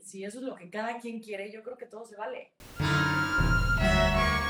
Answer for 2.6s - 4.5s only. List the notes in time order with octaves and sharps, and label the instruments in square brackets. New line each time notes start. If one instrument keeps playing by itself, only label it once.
[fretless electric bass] F#2 D3 [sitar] A#2 D#4 E4 [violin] F6
[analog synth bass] E1 [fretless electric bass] A2 C3 E3
[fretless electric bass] D2 G3 [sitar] F#3 F#4 [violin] E5
[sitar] A#3 [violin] C#6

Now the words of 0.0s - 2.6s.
si eso es lo que cada quien quiere, yo creo que todo se vale,